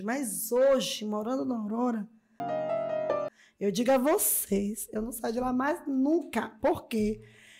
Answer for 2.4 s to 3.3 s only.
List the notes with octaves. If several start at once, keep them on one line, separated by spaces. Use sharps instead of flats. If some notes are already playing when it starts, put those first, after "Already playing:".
Already playing: C#3 F#3 A#3 D4 F5 G5
D#5
E5
D#5
D5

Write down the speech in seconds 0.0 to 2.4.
Mas hoje, morando na Aurora,